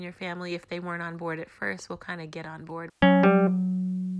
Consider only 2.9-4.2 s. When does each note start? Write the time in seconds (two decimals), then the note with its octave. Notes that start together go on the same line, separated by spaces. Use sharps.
3.02 F#3 C#4
3.23 G3